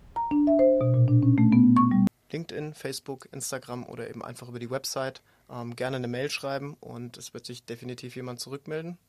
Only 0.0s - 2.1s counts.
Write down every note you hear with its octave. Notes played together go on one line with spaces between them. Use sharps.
A#5
D4
E5
C5
B2
A#2
D4
C#4
A3
B3
C#6
G3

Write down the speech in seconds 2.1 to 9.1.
LinkedIn, Facebook, Instagram oder eben einfach über die Website ähm, gerne eine Mail schreiben und es wird sich definitiv jemand zurückmelden.